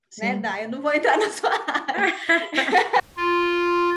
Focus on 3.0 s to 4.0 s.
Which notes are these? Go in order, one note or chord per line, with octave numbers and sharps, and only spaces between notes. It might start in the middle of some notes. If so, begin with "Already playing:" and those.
F4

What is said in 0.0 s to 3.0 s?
né? Sim. Dá, eu não vou entrar na sua área.